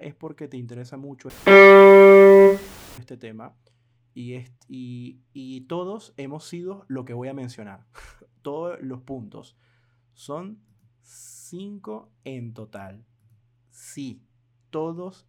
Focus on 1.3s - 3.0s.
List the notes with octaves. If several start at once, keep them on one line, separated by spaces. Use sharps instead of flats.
G3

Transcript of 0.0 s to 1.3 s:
es porque te interesa mucho